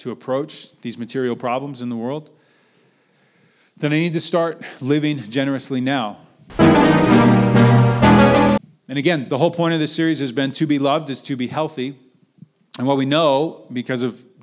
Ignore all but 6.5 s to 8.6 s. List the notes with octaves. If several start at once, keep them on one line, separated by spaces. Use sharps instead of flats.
F#2 D#3 G#3 B3 E4
D4
D#4
B2 G3 A#3
B2 G3 A#3
E2 B2 G#3 B3 D4
C#4
D4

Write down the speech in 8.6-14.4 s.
And again, the whole point of this series has been to be loved is to be healthy. And what we know, because of